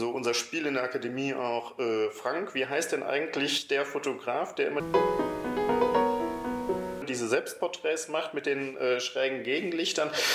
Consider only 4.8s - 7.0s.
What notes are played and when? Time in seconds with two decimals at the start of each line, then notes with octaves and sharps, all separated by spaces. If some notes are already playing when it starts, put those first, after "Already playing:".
Already playing: E3
4.94 F#3 G#4 B4
5.19 D#4
5.44 B3
5.57 G#4
5.69 B3 A#4
5.81 B4
5.94 B3 A#4 C#5
6.20 E4
6.44 B3
6.69 F#3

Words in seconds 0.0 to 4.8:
so unser Spiel in der Akademie auch. Äh, Frank, wie heißt denn eigentlich der Fotograf, der immer